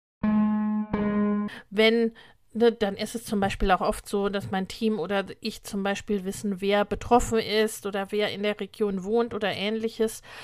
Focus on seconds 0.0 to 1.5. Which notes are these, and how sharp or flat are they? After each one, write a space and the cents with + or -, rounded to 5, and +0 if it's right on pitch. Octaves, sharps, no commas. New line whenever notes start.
G#3 +40
G#3 -5